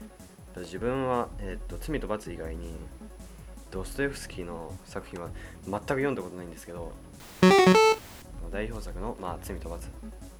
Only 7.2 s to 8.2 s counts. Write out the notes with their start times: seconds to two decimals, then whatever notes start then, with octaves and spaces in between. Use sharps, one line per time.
7.42 F#3
7.51 G4
7.59 F#4
7.67 F#3
7.75 A4